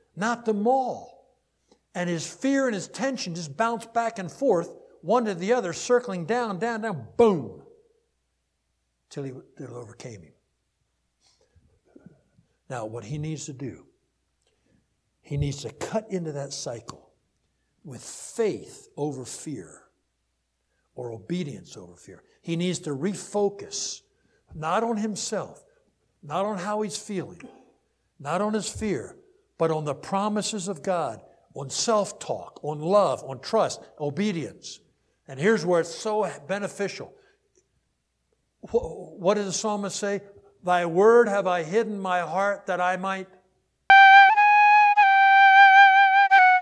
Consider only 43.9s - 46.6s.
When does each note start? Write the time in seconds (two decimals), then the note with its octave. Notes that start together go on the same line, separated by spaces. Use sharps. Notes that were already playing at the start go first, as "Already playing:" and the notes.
Already playing: G5
44.30 A5
44.36 G#5
44.96 G#5
45.03 G5
46.30 G5
46.38 F#5